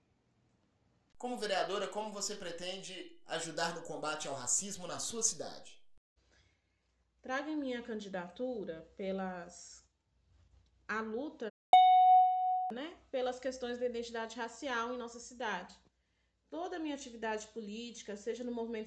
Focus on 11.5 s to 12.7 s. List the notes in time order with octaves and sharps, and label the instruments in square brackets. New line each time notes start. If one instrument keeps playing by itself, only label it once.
[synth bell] F#5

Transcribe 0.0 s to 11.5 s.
Como vereadora, como você pretende ajudar no combate ao racismo na sua cidade? Trago em minha candidatura pelas a luta,